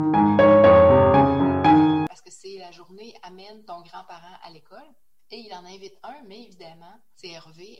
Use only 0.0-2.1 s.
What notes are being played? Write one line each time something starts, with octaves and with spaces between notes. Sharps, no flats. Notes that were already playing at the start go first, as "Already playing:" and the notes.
Already playing: D#3
G#2 G#5
G#2 C#5
F2 C#5
C3
C#3 G#5
F#2
D#3 G#5